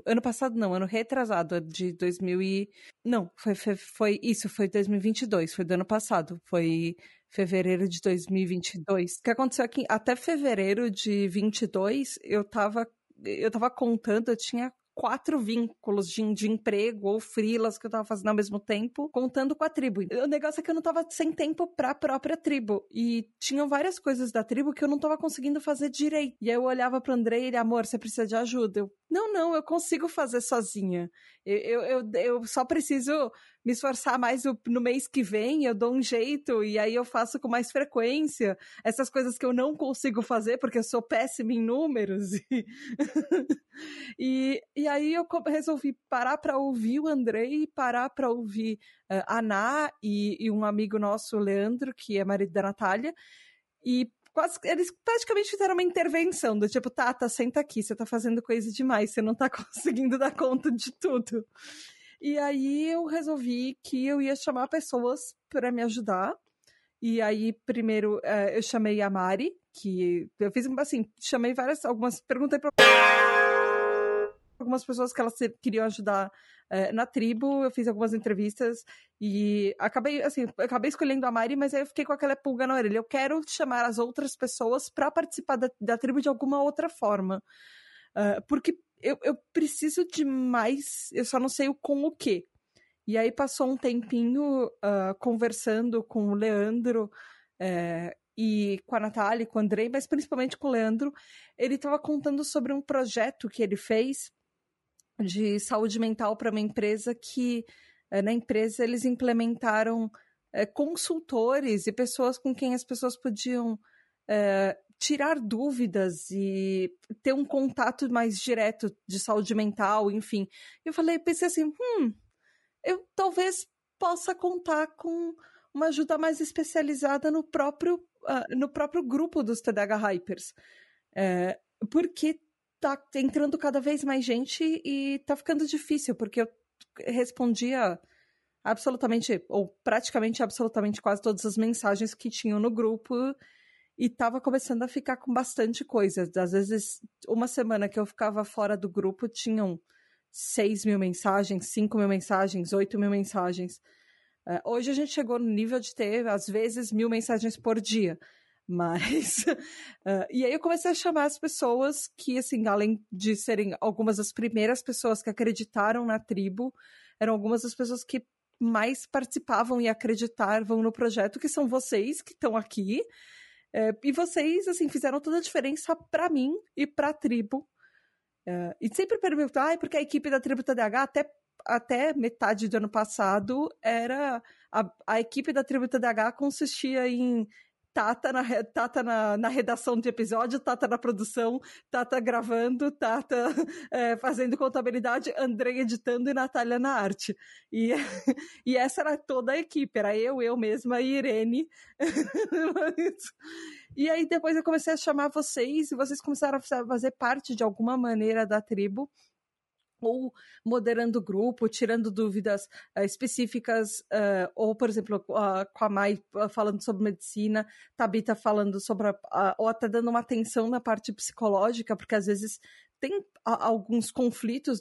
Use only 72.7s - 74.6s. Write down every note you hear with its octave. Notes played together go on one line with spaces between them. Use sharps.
G#3 A#3 C4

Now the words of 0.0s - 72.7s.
ano passado não, ano retrasado de 2000 e não, foi, foi, foi isso, foi 2022, foi do ano passado, foi fevereiro de 2022. O que aconteceu aqui até fevereiro de 22, eu tava eu tava contando, eu tinha quatro vínculos de, de emprego ou frilas que eu tava fazendo ao mesmo tempo, contando com a tribo. O negócio é que eu não tava sem tempo pra própria tribo. E tinham várias coisas da tribo que eu não tava conseguindo fazer direito. E aí eu olhava pro André e ele, amor, você precisa de ajuda. Eu, não, não, eu consigo fazer sozinha. Eu, eu, eu, eu só preciso me esforçar mais no mês que vem, eu dou um jeito e aí eu faço com mais frequência. Essas coisas que eu não consigo fazer porque eu sou péssima em números. e, e aí eu resolvi parar para ouvir o Andrei, parar para ouvir uh, a Ana e, e um amigo nosso, o Leandro, que é marido da Natália. E quase, eles praticamente fizeram uma intervenção do tipo, Tata, senta aqui, você tá fazendo coisa demais, você não tá conseguindo dar conta de tudo. E aí eu resolvi que eu ia chamar pessoas para me ajudar. E aí, primeiro, uh, eu chamei a Mari, que eu fiz assim, chamei várias, algumas, perguntei para